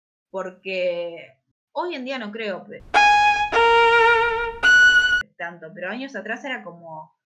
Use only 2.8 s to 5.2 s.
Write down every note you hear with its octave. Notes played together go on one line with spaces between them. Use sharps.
G#5
A#4
F#6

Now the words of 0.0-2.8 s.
porque hoy en día no creo